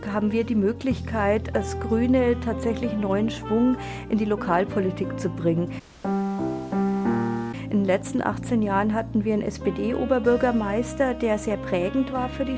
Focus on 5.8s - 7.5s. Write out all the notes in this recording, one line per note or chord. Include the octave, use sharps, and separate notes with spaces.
G3
C2
G3
A#2